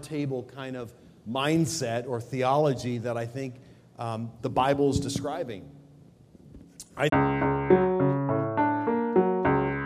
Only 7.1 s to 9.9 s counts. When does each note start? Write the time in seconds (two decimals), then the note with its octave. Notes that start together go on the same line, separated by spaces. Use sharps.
7.12 C#2
7.41 C#2
7.70 F#3
8.00 C#3
8.29 A2
8.57 D4
8.87 A#3
9.16 F#3
9.45 C#2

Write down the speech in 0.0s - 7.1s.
table kind of mindset or theology that I think um, the Bible is describing. I